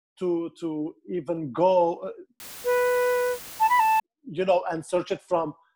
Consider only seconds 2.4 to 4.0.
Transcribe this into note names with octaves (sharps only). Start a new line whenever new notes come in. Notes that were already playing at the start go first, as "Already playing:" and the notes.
B4
A5
B5
A5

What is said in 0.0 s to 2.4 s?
to to even go